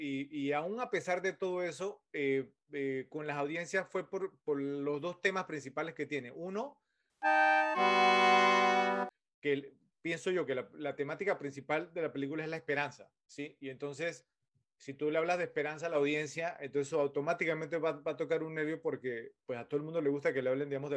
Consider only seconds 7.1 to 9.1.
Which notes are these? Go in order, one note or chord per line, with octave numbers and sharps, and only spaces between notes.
D#4 G5 A5
G3 B3 F#4 C6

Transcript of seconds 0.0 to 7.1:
y, y, aún a pesar de todo eso, con las audiencias fue por, por, los dos temas principales que tiene. Uno,